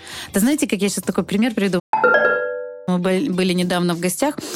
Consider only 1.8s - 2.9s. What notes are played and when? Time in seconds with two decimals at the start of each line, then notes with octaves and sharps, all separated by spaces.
1.93 A5
2.04 B4
2.14 D5
2.25 B4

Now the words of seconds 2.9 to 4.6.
Мы были недавно в гостях